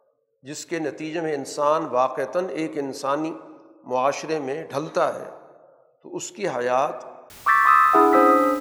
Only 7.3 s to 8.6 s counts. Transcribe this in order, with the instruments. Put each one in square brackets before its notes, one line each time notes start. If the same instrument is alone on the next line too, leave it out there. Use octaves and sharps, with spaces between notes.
[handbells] C#6 D6 E6 G6 A6 B6
C6 D#6 E6
D4 E4 G#4 E5 F#5
C#4 D4 C5 D#6 E6 B6